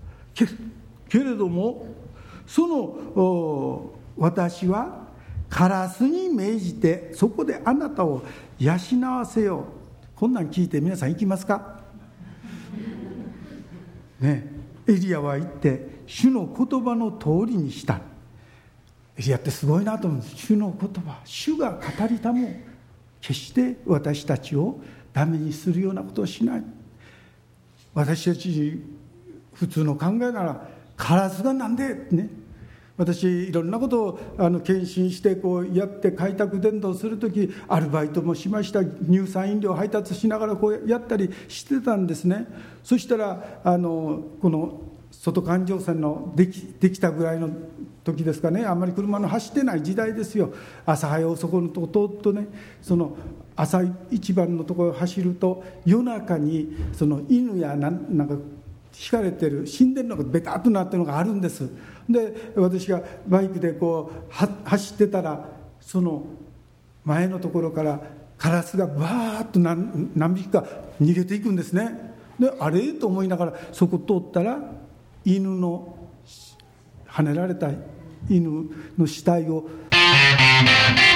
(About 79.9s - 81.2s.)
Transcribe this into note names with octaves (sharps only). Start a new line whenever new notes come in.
F3
C#3
C3
A2 C4
F4 G4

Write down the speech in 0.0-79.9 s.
けれどもその私はカラスに命じてそこであなたを養わせよう。こんなん聞いて皆さん行きますか？ね。エリアは行って主の言葉の通りにした。エリアってすごいなと思うんです。主の言葉。主が語りたも決して私たちをダメにするようなことをしない。私たち普通の考えならカラスがなんで？ね。私いろんなことをあの検診してこうやって開拓伝道する時アルバイトもしました。乳酸飲料配達しながらこうやったりしてたんですね。そしたらあのこの外環状線のできできたぐらいの時ですかね。あんまり車の走ってない時代ですよ。朝早うそこのとこ通っとね。その朝一番のところを走ると夜中にその犬やなんなんか引かれてる死んでるのがベタっとなってるのがあるんです。で私がバイクでこう走ってたらその前のところからカラスがバーッと何何匹か逃げていくんですね。であれ？と思いながらそこ通ったら犬のはねられた犬の死体を